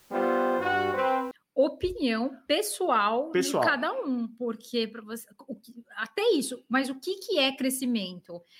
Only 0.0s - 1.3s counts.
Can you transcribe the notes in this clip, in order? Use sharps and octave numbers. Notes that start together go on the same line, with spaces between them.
G3 B3 F4 C5
G2 G3 F#4
C4 B4